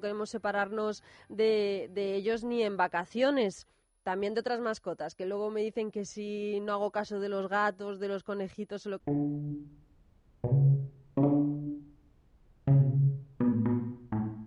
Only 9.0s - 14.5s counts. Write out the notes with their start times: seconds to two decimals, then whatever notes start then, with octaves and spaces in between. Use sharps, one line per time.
9.07 D3
10.44 B2
10.51 C#3
11.17 C#3
11.23 D3
12.67 C#3
12.81 B2
12.93 C#3
13.40 B2
13.52 A2
13.65 B2
14.12 A2